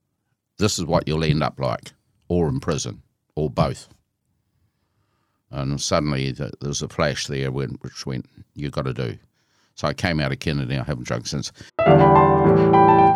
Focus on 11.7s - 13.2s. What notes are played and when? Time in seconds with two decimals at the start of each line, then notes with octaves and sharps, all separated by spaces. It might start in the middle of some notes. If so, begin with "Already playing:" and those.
11.79 E5
11.86 E2 D3 G3 D5 F5
12.01 G5 B5
12.15 A5 C6
12.44 A2 E3 G3
12.73 G5 B5
12.88 A5
12.98 G5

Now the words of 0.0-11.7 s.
this is what you'll end up like, or in prison, or both. And suddenly th- there was a flash there when, which went, you've got to do. So I came out of Kennedy. I haven't drunk since.